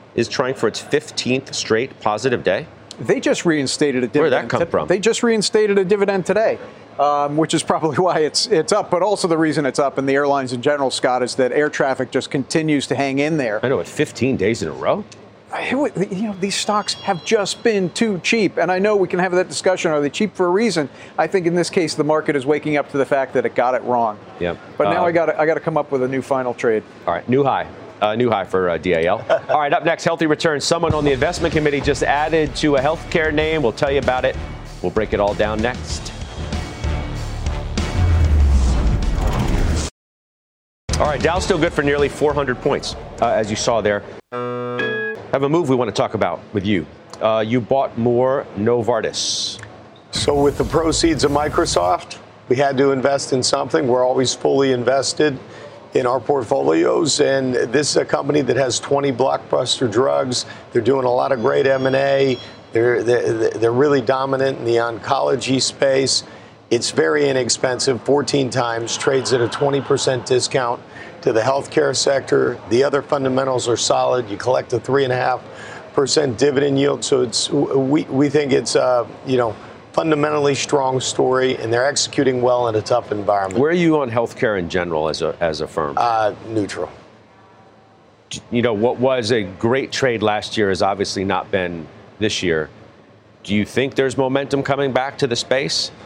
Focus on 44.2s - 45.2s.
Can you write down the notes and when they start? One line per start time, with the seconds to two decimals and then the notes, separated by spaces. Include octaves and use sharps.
44.32 B2
44.79 A3 G#5